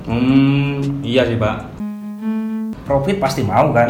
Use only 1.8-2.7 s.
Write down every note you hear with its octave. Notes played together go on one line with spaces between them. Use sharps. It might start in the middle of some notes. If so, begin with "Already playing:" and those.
Already playing: G#3
A3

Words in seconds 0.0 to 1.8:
Hmm, iya sih pak.